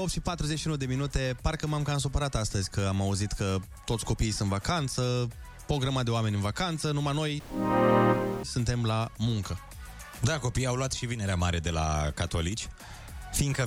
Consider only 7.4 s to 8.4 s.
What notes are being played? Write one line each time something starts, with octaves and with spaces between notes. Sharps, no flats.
A#2 G3 C4 D#4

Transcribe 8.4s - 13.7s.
suntem la muncă. Da, copiii au luat și vinerea mare de la catolici Fiindcă